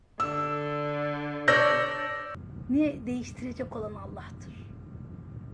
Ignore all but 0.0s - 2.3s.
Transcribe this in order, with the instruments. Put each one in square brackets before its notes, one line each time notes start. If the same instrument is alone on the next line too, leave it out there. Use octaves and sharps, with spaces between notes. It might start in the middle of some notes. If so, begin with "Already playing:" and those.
[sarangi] D3 [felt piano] E6
[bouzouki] D4 C#5 D5 [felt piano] E6 G6 A#6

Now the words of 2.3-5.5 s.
ne değiştirecek olan Allah'tır.